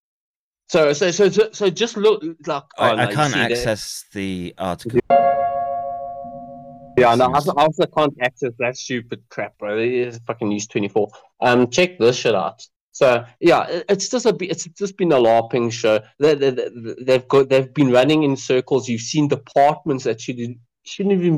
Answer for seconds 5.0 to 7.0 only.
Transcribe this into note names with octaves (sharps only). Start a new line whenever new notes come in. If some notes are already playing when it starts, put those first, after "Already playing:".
C#5 F5